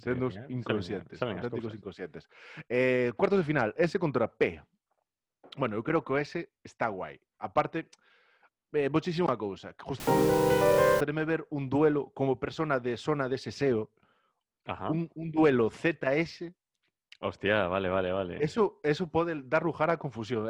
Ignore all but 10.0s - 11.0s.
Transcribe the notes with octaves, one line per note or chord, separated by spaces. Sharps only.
C3 D#3 G3 C4 A#4
B4
B4
D5
C#5
C5